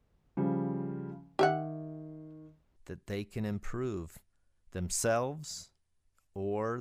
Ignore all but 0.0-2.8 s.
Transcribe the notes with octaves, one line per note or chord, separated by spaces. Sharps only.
C#3 F3 G3
D#3 G4 E5 F#5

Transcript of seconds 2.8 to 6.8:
that they can improve themselves or